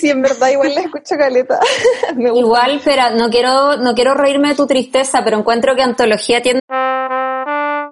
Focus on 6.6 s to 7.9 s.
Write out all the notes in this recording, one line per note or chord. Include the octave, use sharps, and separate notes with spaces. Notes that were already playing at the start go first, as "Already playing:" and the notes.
C4
C4
D4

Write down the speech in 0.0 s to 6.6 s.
Si en verdad igual la escucho caleta. Me gusta. Igual, espera, no quiero, no quiero reírme de tu tristeza, pero encuentro que Antología tiene